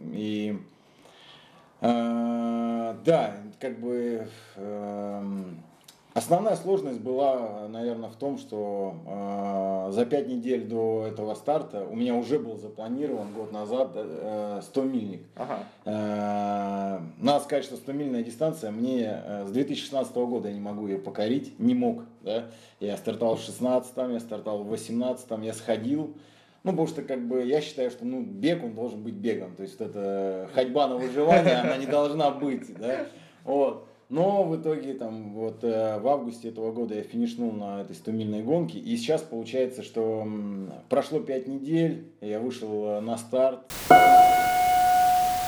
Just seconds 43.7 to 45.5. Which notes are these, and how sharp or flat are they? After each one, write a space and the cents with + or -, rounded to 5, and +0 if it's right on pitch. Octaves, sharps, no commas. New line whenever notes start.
F#5 -25